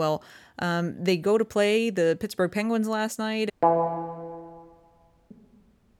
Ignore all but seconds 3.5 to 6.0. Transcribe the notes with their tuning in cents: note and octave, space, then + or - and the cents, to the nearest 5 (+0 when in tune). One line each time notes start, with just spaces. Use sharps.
E3 +20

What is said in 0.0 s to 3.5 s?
Well, um, they go to play the Pittsburgh Penguins last night.